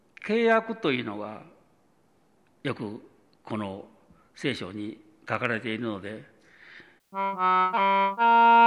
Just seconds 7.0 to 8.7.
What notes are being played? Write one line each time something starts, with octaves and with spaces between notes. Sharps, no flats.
G3
F#3
A#3
G3
A#3